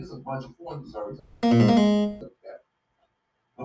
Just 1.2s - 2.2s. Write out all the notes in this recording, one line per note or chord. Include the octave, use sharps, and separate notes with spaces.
A#3
A#2
G#2
A#3
G#3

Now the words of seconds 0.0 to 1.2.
There's a bunch of foreign reserves